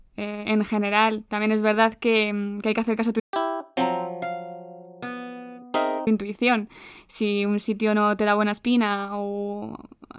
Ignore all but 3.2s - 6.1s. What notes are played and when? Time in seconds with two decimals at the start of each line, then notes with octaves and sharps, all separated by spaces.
3.33 E4 G4
3.77 F3 F#3 C4 A#5
4.22 F5
5.02 B3
5.74 C4 D#4 G#4 A#4 E5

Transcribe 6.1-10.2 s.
intuición. Si un sitio no te da buena espina o